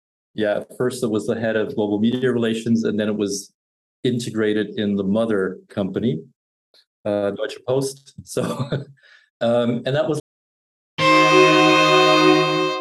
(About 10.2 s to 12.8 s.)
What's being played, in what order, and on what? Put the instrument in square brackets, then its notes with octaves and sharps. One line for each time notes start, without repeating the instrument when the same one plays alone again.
[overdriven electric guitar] D#3 [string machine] D#4 F#4 D#6 [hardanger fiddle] C5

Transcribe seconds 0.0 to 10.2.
yeah first it was the head of global media relations and then it was integrated in the mother company uh, Deutsche Post. So, um, and that was